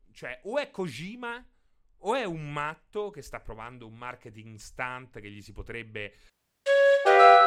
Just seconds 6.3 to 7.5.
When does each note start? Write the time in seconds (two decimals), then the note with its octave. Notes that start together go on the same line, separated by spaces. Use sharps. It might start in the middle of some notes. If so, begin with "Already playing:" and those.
6.66 C#5
7.06 G4 B4 D#5 F5
7.19 E6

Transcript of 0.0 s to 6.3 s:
Cioè, o è Kojima o è un matto che sta provando un marketing stunt che gli si potrebbe